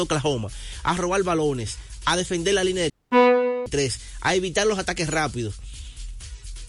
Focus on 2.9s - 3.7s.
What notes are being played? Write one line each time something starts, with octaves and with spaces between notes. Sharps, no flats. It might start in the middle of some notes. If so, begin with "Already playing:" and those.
B3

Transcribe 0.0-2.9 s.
Oklahoma a robar balones, a defender la línea de